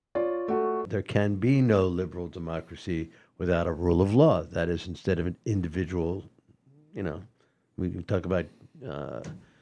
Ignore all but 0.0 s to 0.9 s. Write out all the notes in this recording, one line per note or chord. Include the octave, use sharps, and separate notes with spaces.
F4 C#5 D5
A3 F#4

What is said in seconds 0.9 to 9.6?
there can be no liberal democracy without a rule of law. That is, instead of an individual, you know, we can talk about uh,